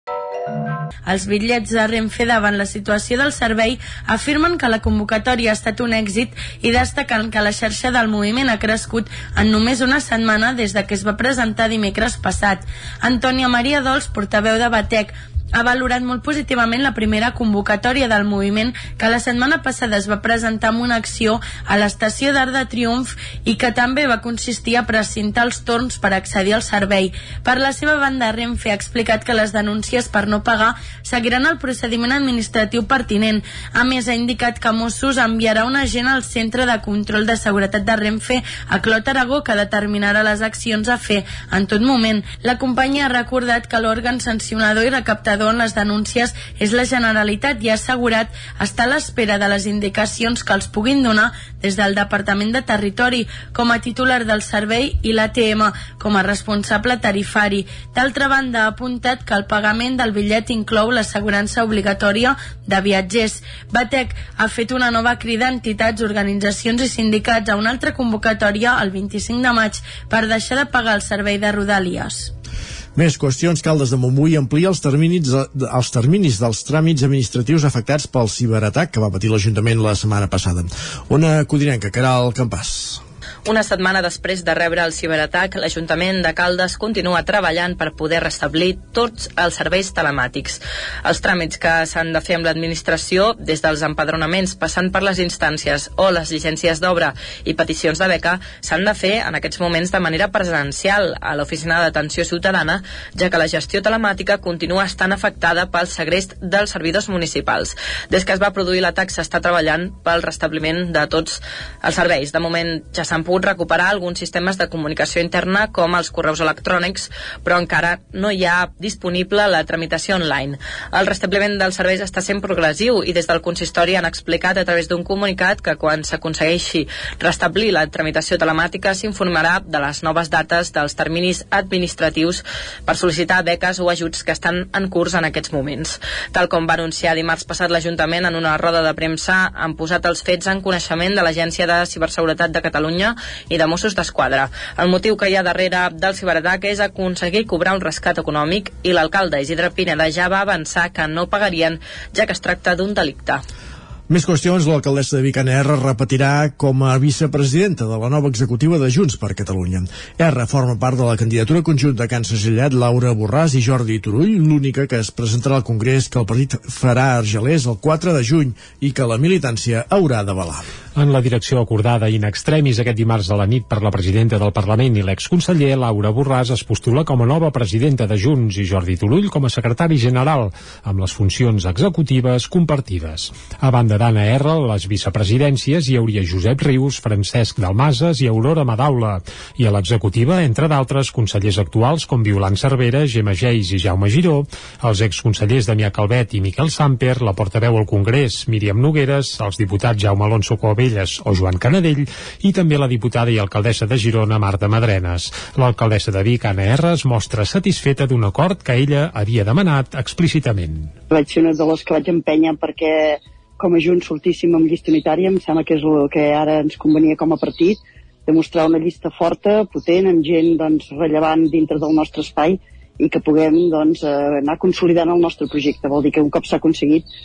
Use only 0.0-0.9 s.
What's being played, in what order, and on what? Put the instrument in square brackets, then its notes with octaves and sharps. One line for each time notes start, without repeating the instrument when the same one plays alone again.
[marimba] B4 D5 F#5 A#5 B5 E6
G4 B4 D#5 F5
D3 D#3 A3
C6 E6 G6